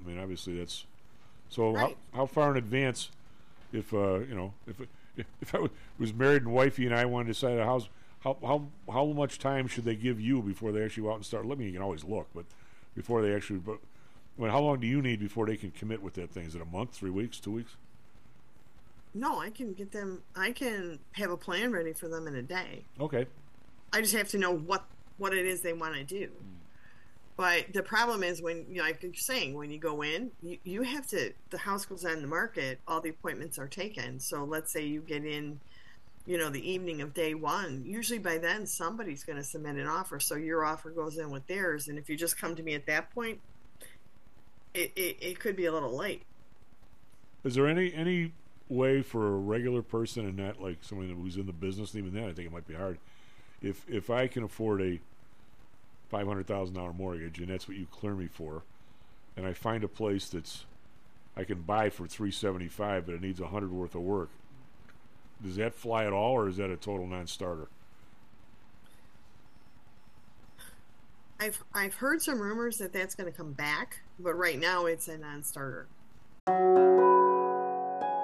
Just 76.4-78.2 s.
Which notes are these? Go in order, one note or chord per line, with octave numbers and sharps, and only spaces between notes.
F#3
C#3
B4
G#5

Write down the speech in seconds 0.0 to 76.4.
I mean, obviously that's. So Right. how how far in advance, if uh, you know, if if, if I was- was married and wifey and I wanted to decide a house, how how how much time should they give you before they actually go out and start looking? You can always look, but before they actually, but I mean, how long do you need before they can commit with that thing? Is it a month, three weeks, two weeks? No, I can get them. I can have a plan ready for them in a day. Okay. I just have to know what what it is they want to do. Mm. But the problem is when you like you're saying, when you go in, you, you have to. The house goes on the market. All the appointments are taken. So let's say you get in, you know, the evening of day one. Usually by then somebody's going to submit an offer. So your offer goes in with theirs. And if you just come to me at that point, it it, it could be a little late. Is there any any way for a regular person and not like somebody who's in the business? Even then, I think it might be hard. If if I can afford a five hundred thousand dollar mortgage and that's what you clear me for, and I find a place that's I can buy for three seventy five, but it needs a hundred worth of work. Does that fly at all, or is that a total non-starter? I've I've heard some rumors that that's going to come back, but right now it's a non-starter.